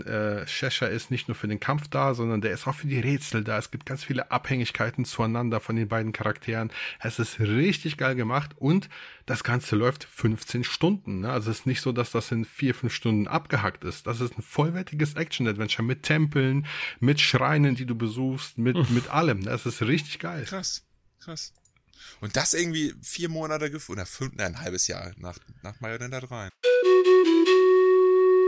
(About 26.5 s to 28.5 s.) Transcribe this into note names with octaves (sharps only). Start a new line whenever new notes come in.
B4
F#4
F#4
E4
F#4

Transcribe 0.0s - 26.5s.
äh, Cheshire ist nicht nur für den Kampf da, sondern der ist auch für die Rätsel da. Es gibt ganz viele Abhängigkeiten zueinander von den beiden Charakteren. Es ist richtig geil gemacht und das Ganze läuft 15 Stunden. Ne? Also es ist nicht so, dass das in vier, fünf Stunden abgehackt ist. Das ist ein vollwertiges Action-Adventure mit Tempeln, mit Schreinen, die du besuchst, mit, mit allem. Das ist richtig geil. Krass, krass. Und das irgendwie vier Monate oder fünf, nein, ein halbes Jahr nach, nach Marionetta 3,